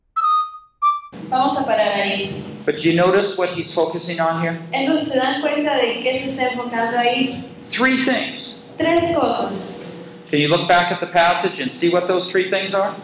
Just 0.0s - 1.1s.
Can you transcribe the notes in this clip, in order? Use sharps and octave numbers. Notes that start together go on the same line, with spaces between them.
E6
D#6
D6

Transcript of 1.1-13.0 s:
Vamos a parar ahí. But do you notice what he's focusing on here? Entonces, ¿se dan cuenta de qué se está enfocando ahí? Three things. Tres cosas. Can you look back at the passage and see what those three things are?